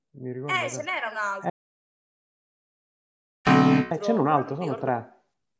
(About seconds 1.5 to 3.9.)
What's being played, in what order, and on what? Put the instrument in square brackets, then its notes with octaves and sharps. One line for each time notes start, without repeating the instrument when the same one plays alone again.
[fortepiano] B1 [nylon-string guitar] B2 D3 A3 [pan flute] C4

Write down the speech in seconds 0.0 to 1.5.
Mi ricordo eh, ce n'era un altro.